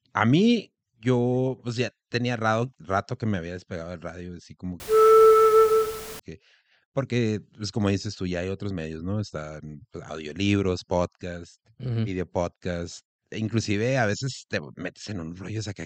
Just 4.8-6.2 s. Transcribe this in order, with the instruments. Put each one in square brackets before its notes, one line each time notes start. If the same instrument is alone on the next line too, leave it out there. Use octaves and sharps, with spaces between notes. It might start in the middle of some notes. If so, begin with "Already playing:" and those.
[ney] A4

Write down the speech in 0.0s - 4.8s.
a mí, yo pues ya tenía rato, rato que me había despegado del radio, así como